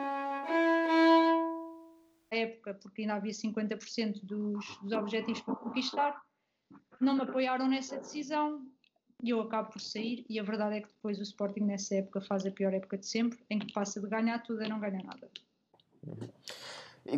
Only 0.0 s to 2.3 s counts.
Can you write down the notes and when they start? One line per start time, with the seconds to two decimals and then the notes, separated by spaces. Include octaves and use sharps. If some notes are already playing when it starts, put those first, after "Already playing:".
Already playing: C#4
0.45 E4
0.87 E4